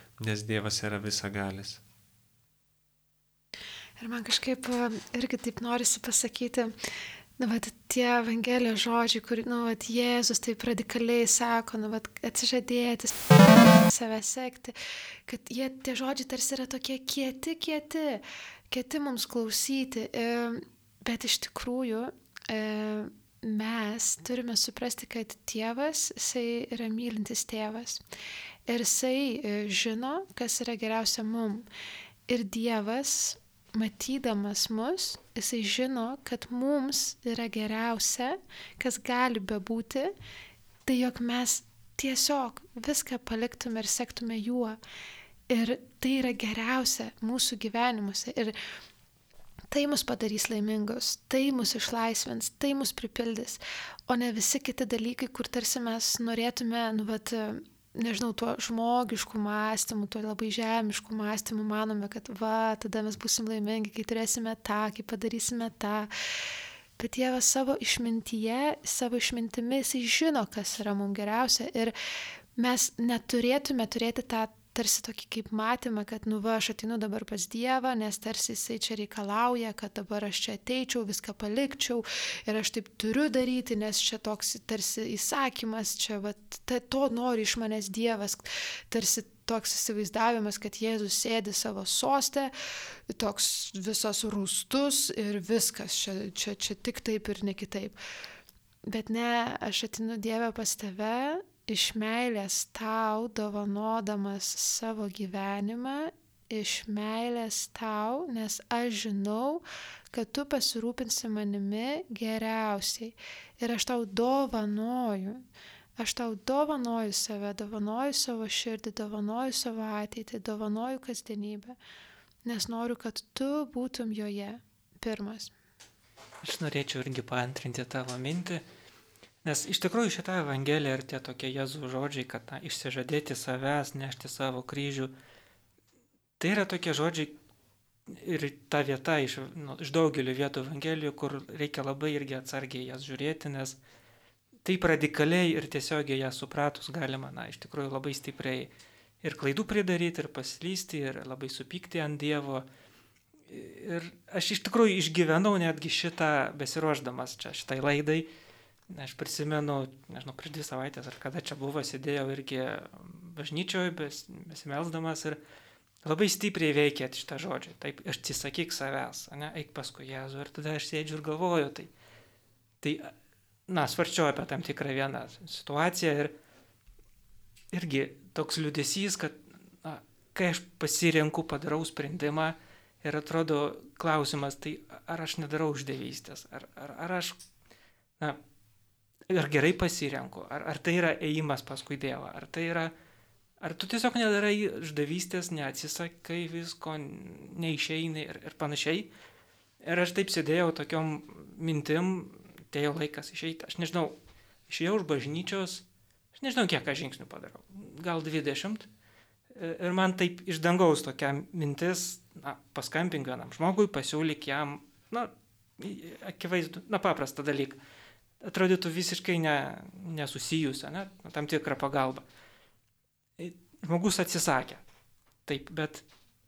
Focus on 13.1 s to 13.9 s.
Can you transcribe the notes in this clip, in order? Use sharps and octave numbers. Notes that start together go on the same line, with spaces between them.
D3 F3
E3 G3
F3 A3
G3 A#3
F3 A3